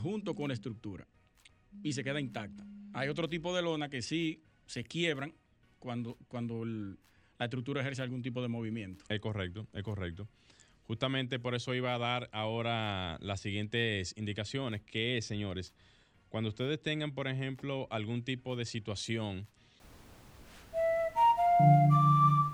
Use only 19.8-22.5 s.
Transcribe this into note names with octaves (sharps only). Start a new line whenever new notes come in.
E5
A#5
F5
D3 F3
D6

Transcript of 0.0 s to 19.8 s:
junto con la estructura y se queda intacta. Hay otro tipo de lona que sí se quiebran cuando, cuando la estructura ejerce algún tipo de movimiento. Es correcto, es correcto. Justamente por eso iba a dar ahora las siguientes indicaciones, que es, señores, cuando ustedes tengan, por ejemplo, algún tipo de situación,